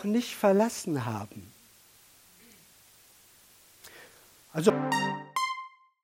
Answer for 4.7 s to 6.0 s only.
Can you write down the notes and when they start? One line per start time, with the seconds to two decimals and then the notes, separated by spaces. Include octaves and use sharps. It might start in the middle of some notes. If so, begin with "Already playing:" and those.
Already playing: D3 G3 C4
4.92 A#5
5.36 C6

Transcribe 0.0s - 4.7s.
nicht verlassen haben. Also